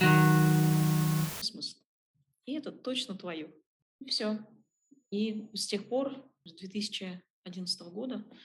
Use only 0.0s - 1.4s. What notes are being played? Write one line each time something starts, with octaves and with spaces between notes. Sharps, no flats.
D#3 F#3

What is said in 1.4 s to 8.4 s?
смысл. И это точно твое. И все. И с тех пор, с 2011 года,